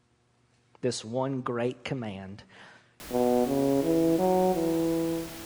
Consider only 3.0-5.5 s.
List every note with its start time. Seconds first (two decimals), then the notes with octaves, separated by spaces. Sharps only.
3.11 B2
3.47 C#3
3.83 E3
4.19 F#3
4.54 E3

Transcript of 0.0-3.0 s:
This one great command.